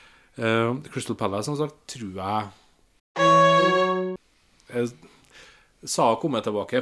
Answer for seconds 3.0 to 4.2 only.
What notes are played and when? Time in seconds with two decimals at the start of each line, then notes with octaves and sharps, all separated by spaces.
3.18 E3 C#5
3.61 F#3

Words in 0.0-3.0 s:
Uh, Crystal Palace, som sagt, tror jeg